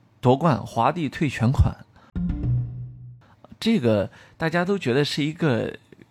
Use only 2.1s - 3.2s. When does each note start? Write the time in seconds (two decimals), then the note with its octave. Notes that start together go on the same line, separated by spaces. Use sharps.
2.16 F3
2.29 D3
2.43 B2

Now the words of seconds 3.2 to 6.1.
这个大家都觉得是一个